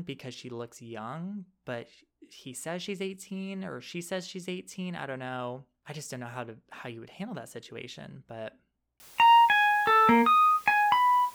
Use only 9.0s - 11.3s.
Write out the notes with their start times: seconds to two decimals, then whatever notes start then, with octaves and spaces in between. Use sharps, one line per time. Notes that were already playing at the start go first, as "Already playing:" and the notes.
9.20 A#5
9.50 G#5
9.87 A4
10.09 A#3
10.26 D#6
10.68 G#5
10.92 B5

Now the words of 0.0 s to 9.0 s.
because she looks young, but he says she's 18 or she says she's 18. I don't know. I just don't know how to how you would handle that situation. But